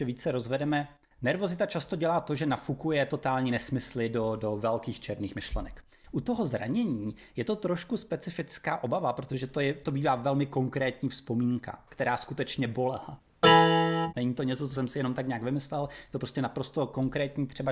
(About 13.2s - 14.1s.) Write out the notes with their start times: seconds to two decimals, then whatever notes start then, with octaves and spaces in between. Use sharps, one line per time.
13.43 E3 A4 G#5 A#5 B5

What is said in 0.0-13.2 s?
více rozvedeme, nervozita často dělá to, že nafukuje totální nesmysly do, do velkých černých myšlenek. U toho zranění je to trošku specifická obava, protože to, je, to bývá velmi konkrétní vzpomínka, která skutečně bolela.